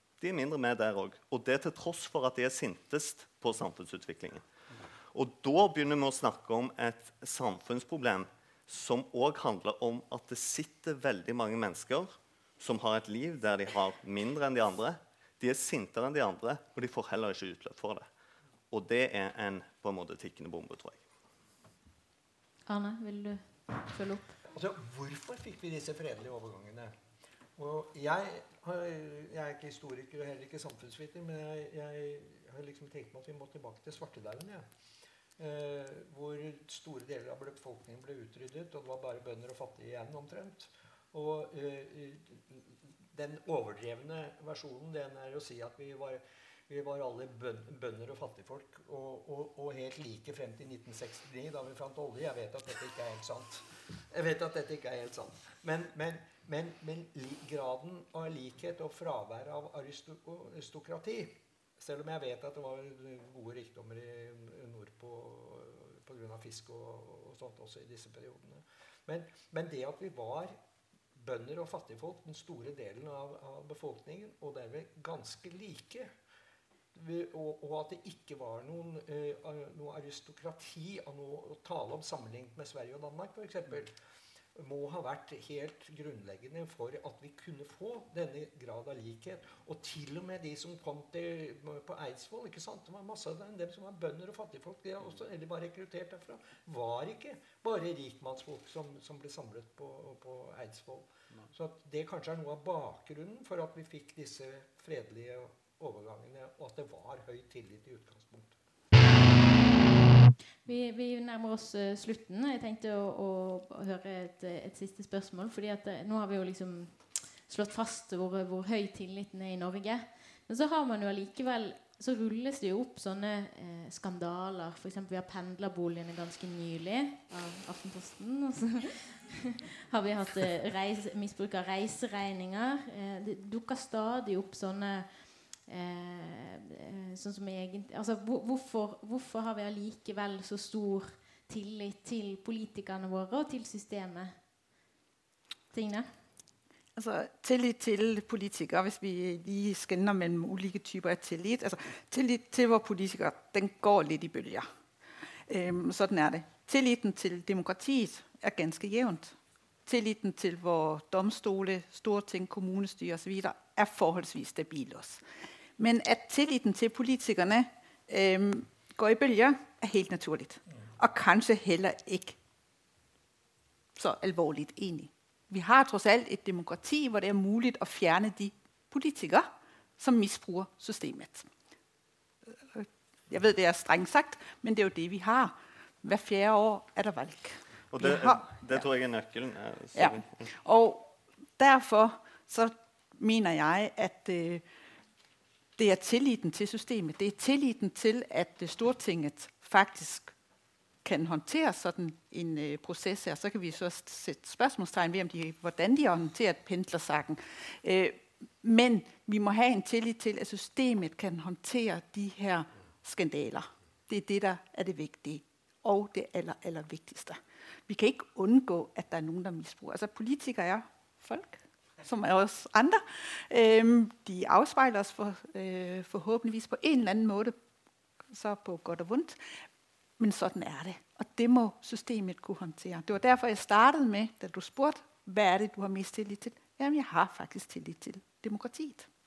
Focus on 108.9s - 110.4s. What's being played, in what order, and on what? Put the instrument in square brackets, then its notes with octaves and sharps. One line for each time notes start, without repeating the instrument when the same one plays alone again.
[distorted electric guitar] B2 A3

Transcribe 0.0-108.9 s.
de er mindre med der òg. Og det til tross for at de er sintest på samfunnsutviklingen. Og da begynner vi å snakke om et samfunnsproblem som òg handler om at det sitter veldig mange mennesker som har et liv der de har mindre enn de andre. De er sintere enn de andre, og de får heller ikke utløp for det. Og det er en på en måte tikkende bombe, tror jeg. Arne, vil du følge opp? Altså, hvorfor fikk vi disse fredelige overgangene? Og jeg, jeg er ikke historiker og heller ikke samfunnsviter, men jeg, jeg har liksom tenkt meg at vi må tilbake til svartedauden. Ja. Eh, hvor store deler av befolkningen ble utryddet, og det var bare bønder og fattige igjen omtrent. Og eh, den overdrevne versjonen den er å si at vi var, vi var alle bønder og fattigfolk og, og, og, helt like frem til 1969, da vi fant olje. Jeg vet at dette ikke er helt sant. Jeg vet at dette ikke er helt sant. Men, men, men, men graden av likhet og fravær av aristokrati Selv om jeg vet at det var gode rikdommer i nordpå pga. fisk og, og, sånt også i disse periodene. Men, men, det at vi var bønder og fattigfolk, den store delen av, av befolkningen, og derved ganske like og, og, at det ikke var noen, uh, noe aristokrati av noe å tale om sammenlignet med Sverige og Danmark f.eks., må ha vært helt grunnleggende for at vi kunne få denne grad av likhet. Og til og med de som kom til, på Eidsvoll ikke sant? Det var masse av dem, dem som var bønder og fattigfolk, de også, eller var rekruttert derfra, var ikke bare rikmannsfolk som, som ble samlet på, på Eidsvoll. Så det kanskje er noe av bakgrunnen for at vi fikk disse fredelige overgangene, og at det var høy tillit i utgangspunktet.